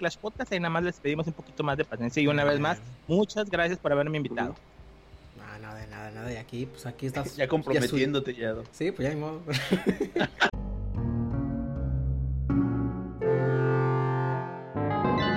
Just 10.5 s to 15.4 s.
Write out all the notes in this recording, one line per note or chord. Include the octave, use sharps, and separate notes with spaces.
G1
D#1 A#2
A#1 C#3
C2
B1 A#2 F#3 C#4
C3 F3 A4
G#1 D3
G#4
G#1 C#2 F#2 B2 C5
F#6 A6 B6